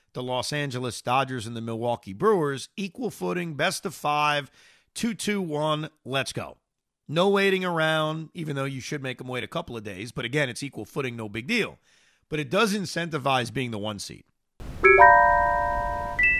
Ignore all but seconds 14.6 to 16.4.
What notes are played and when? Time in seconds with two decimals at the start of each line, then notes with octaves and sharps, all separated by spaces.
14.83 F#4 G4 E6 G#6 C#7 D7
14.98 D5 F5 A#5 B5 G6 A#6
16.19 B6 E7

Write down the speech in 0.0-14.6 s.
the Los Angeles Dodgers and the Milwaukee Brewers, equal footing, best of five, two, two, one. Let's go. No waiting around, even though you should make them wait a couple of days. But again, it's equal footing, no big deal. But it does incentivize being the one seed